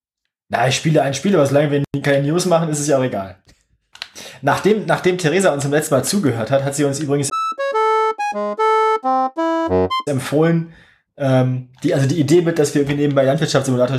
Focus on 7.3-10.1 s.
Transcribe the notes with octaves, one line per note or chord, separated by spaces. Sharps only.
E6
C#5
A4
G#5
G#3
A4
C4
E4
F#2
C6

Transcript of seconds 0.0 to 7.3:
Na, ich spiele ein Spiel, aber solange wir keine News machen, ist es ja auch egal. Nachdem, nachdem Theresa uns zum letzten Mal zugehört hat, hat sie uns übrigens